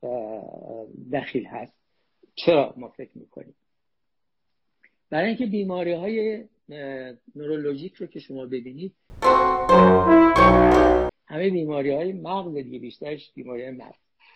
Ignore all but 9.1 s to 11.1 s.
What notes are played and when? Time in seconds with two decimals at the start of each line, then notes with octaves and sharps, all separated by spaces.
9.22 A3 C4 F#4
9.69 F#2 C5
10.07 E4
10.36 B1 C#5 G5 C#6
10.71 F#3 G4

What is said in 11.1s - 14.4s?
همه بیماری های مغز دیگه بیشترش بیماری های مغز.